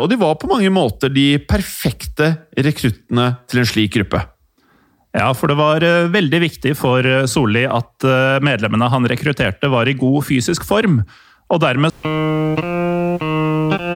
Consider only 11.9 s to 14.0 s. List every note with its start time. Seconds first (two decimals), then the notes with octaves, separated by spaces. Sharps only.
12.05 D#3
12.57 D#3
12.63 F3
13.21 D#3
13.71 G3
13.79 F3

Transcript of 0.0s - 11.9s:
og de var på mange måter de perfekte rekruttene til en slik gruppe. Ja, for det var eh, veldig viktig for eh, Solli at eh, medlemmene han rekrutterte var i god fysisk form. Og dermed